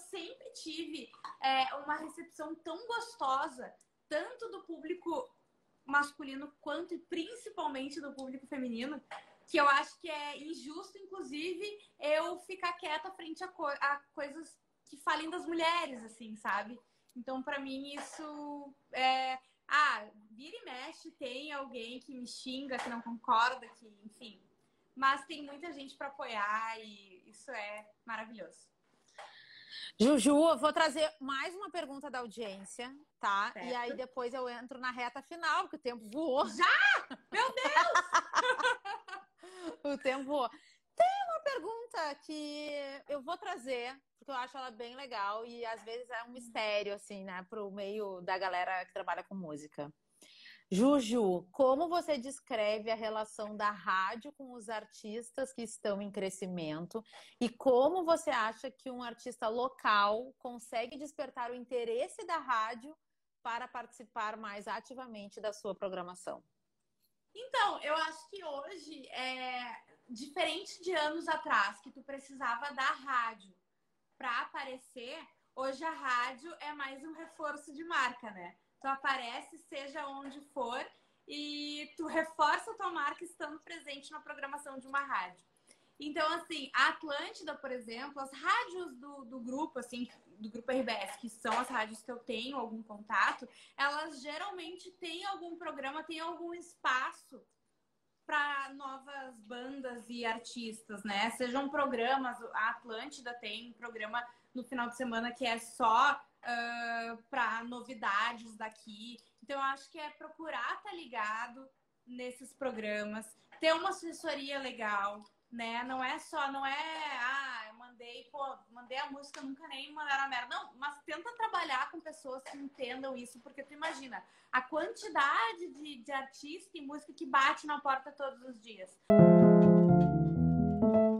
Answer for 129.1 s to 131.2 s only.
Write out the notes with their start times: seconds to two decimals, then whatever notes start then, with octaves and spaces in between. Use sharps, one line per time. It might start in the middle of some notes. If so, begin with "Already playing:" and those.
Already playing: G#3 E5
129.19 F3
129.42 G#3
129.65 F3
129.88 D2 F5
130.12 E3
130.35 E2
130.58 G#3
130.82 A3 E5
130.94 E5